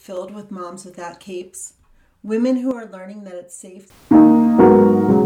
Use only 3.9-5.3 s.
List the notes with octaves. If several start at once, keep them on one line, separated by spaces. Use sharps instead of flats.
D#3 A#3 D#4
G#2 F#3 B3 F#4 A#4
C#3 F#3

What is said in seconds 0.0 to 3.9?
filled with moms without capes? Women who are learning that it's safe